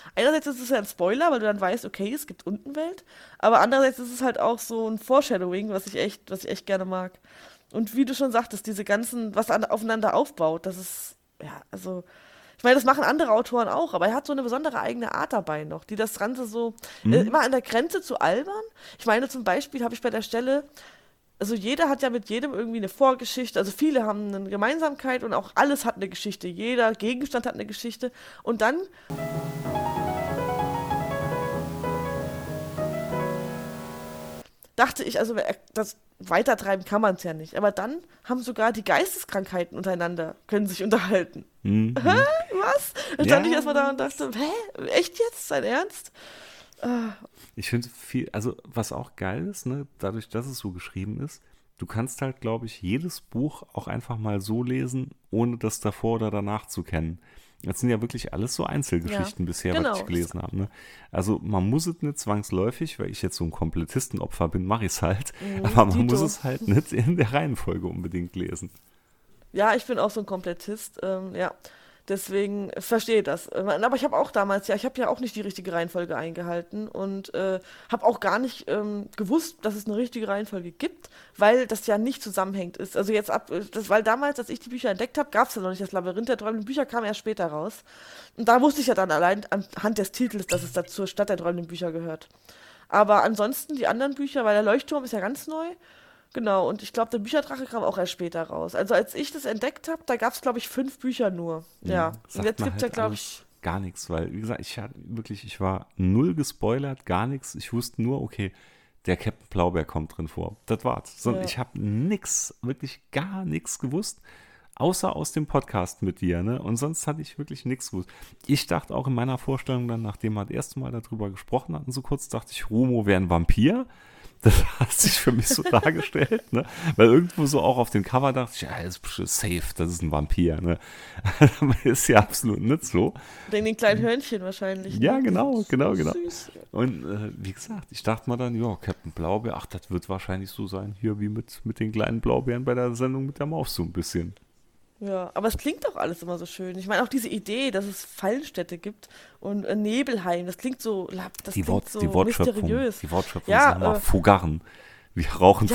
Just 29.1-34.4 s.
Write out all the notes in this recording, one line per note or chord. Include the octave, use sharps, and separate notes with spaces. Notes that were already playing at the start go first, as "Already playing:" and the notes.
Already playing: D#2 C#3 E3
E5
D#2 C#3 E3
F#1 E2 D#3 F#3 E5
G#5
A#5
F#1 E2 D#3 F#3 G#5
F#5
E5
F#1 F#2 C#3 E3 C#5
B4
F#5
F#1 F#2 C#3 E3 G#5
A#5
E1 D#2 C#3 E3 G#5
E5
C#5
E1 D#2 C#3 E3 C#5
B4
C#5
E2 C#3 E3
E2 C#3 E3 B4
B4
C#5
F#1 E2 D#3
F#1 E2 D#3
D#2 D#3 F#3 D#5
E5
D#2 D#3 F#3 B4
C#5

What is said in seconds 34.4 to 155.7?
dachte ich, also äh, das weitertreiben kann man es ja nicht, aber dann haben sogar die Geisteskrankheiten untereinander, können sich unterhalten. Mhm. Hä? Was? Dann stand Ja. ich erstmal da und dachte, hä? Echt jetzt? Sein Ernst? Ich finde viel, also was auch geil ist, ne, dadurch, dass es so geschrieben ist, du kannst halt, glaube ich, jedes Buch auch einfach mal so lesen, ohne das davor oder danach zu kennen. Das sind ja wirklich alles so Einzelgeschichten Ja, bisher, genau. was ich gelesen habe. Ne? Also man muss es nicht zwangsläufig, weil ich jetzt so ein Komplettistenopfer bin, mache ich es halt. Aber man Mhm, Dito. muss es halt nicht in der Reihenfolge unbedingt lesen. Ja, ich bin auch so ein Komplettist, ähm, ja. Deswegen verstehe ich das. Ähm, Aber ich habe auch damals, ja, ich habe ja auch nicht die richtige Reihenfolge eingehalten und äh, habe auch gar nicht ähm, gewusst, dass es eine richtige Reihenfolge gibt, weil das ja nicht zusammenhängt ist. Also jetzt ab, äh, das, weil damals, als ich die Bücher entdeckt habe, gab es ja noch nicht das Labyrinth der träumenden Bücher, kam erst später raus. Und da wusste ich ja dann allein anhand des Titels, dass es da zur Stadt der träumenden Bücher gehört. Aber ansonsten die anderen Bücher, weil der Leuchtturm ist ja ganz neu, Genau, und ich glaube, der Bücherdrache kam auch erst später raus. Also als ich das entdeckt habe, da gab es, glaube ich, fünf Bücher nur. Ja. Und Sagt jetzt gibt es ja, halt glaube ich, Gar nichts, weil, wie gesagt, ich hatte wirklich, ich war null gespoilert, gar nichts. Ich wusste nur, okay, der Captain Blaubeer kommt drin vor. Das war's. So, Ja. Ich habe nix, wirklich gar nichts gewusst, außer aus dem Podcast mit dir, ne? Und sonst hatte ich wirklich nichts gewusst. Ich dachte auch in meiner Vorstellung dann, nachdem wir das erste Mal darüber gesprochen hatten, so kurz, dachte ich, Rumo wäre ein Vampir. Das hat sich für mich so dargestellt, ne? Weil irgendwo so auch auf dem Cover dachte ich, ja, das ist safe, das ist ein Vampir, ne? Aber ist ja absolut nicht so. wegen den kleinen Hörnchen wahrscheinlich. Ja, ne? genau, genau, genau. Süß. Und äh, wie gesagt, ich dachte mal dann, ja, Captain Blaubeer, ach, das wird wahrscheinlich so sein, hier wie mit, mit den kleinen Blaubeeren bei der Sendung mit der Maus so ein bisschen. Ja, aber es klingt doch alles immer so schön. Ich meine, auch diese Idee, dass es Fallenstädte gibt und äh, Nebelheim, das klingt so, das Die, klingt Wort, so die Wortschöpfung, mysteriös. die Wortschöpfung Ja, ist nochmal äh, Fugarren. Wir rauchen Ja.